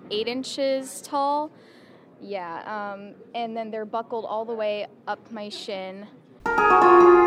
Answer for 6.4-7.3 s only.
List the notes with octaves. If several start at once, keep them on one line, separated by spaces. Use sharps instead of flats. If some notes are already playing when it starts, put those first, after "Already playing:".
A#4
G#4
F#4
F4
G#4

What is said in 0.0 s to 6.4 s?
eight inches tall. Yeah, um, and then they're buckled all the way up my shin,